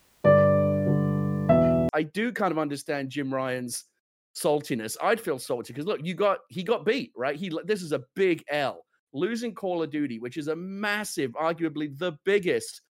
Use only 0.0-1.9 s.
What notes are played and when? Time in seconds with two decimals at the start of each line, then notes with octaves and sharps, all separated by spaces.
0.24 G2 D3 D5
0.86 G2 D3
1.49 E2 B2 E5